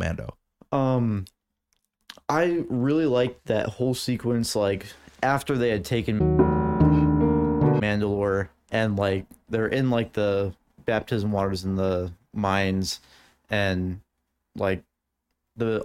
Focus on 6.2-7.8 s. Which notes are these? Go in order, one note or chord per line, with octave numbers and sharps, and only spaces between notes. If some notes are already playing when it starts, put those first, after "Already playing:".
Already playing: D#2 D#3 F#3
F1
D#2 D3 D#3
A#3
B2 D3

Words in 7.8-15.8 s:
Mandalore and like they're in like the baptism waters in the mines, and like the